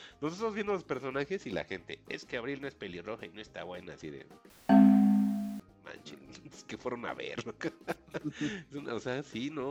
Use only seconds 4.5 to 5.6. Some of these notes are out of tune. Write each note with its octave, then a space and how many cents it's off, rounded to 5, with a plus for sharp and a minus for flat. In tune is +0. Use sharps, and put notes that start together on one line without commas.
G#3 -15 C4 +0 F5 -45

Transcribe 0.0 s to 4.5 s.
nosotros viendo los personajes y la gente, es que Abril no es pelirroja y no está buena, así de,